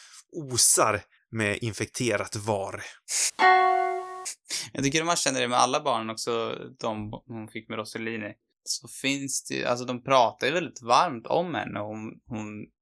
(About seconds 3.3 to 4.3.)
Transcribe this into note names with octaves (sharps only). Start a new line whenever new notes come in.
F#4 F5 A5 C#6